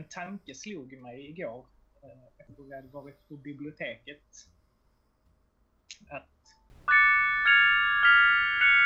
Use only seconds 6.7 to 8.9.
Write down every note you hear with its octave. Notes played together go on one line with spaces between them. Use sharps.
D6 F#6 A6 C#7
F6 G#6 C#7 F7
F6 B6 F7
F#6 C#7 F7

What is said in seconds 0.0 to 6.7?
tanke slog mig igår eh, efter att vi hade varit på biblioteket. Att